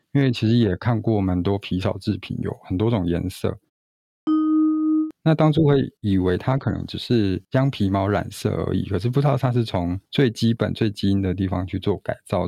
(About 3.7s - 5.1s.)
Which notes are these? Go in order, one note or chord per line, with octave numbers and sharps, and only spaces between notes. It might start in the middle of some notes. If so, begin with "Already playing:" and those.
D#4